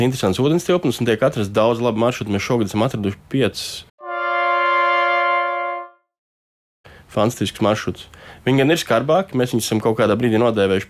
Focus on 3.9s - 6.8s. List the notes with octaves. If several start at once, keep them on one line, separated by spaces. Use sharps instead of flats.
F4 C#5 D5 F5 C6